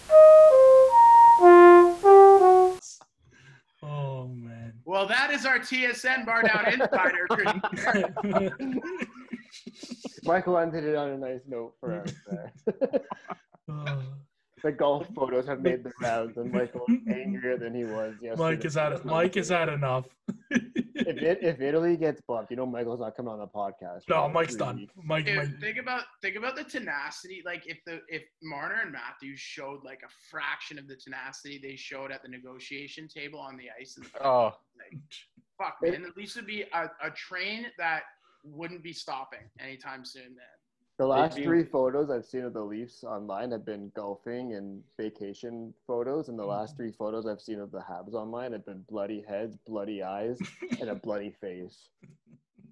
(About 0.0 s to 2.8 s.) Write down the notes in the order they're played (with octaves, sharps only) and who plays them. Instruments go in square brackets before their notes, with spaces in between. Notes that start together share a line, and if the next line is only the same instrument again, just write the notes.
[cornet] D#5
C5
A#5
F4
G4
F#4